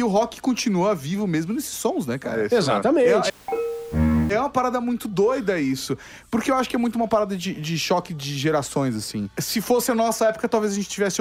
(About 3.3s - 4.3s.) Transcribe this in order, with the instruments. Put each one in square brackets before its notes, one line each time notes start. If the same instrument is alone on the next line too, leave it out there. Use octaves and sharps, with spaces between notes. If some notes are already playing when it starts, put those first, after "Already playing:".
[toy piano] A#4 G5
[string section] D#2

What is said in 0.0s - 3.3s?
o rock continua vivo mesmo nesses sons, né, cara? Exatamente.